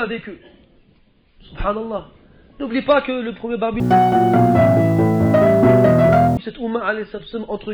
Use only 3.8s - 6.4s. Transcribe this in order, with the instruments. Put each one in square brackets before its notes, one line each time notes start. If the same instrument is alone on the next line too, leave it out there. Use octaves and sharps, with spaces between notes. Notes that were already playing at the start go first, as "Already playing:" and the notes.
Already playing: [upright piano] B1
F#3 F#5
A#2 F#5
B1 F5
A1 E5
E3
A2
A1
D#5
G3 E5
B2 E5
E2 D#5
E5
E1
F5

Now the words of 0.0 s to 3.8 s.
avec eux. Subhanallah. N'oublie pas que le premier barbu